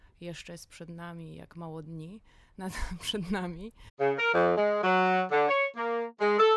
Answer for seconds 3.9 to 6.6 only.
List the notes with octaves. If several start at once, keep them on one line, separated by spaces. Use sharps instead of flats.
C#3
A#4
F2
G#3
F#3
D3
C#5
A#3
G#3
A4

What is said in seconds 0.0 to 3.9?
jeszcze jest przed nami, jak mało dni nad, przed nami.